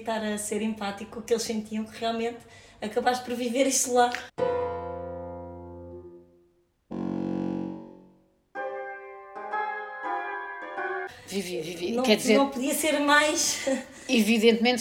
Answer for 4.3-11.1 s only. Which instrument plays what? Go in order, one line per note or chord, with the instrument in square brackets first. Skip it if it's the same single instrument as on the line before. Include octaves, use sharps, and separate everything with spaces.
[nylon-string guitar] F2 F3 B4
[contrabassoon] F#1
[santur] G4 C5 D5
G#3 G4
G#4 G#5 C6 E6
F4 G4 C#5 B5
C#5 D5 C6
F4 F#4 G5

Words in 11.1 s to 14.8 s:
Vivi, vivi. Não, Quer dizer, não podia ser mais. Evidentemente,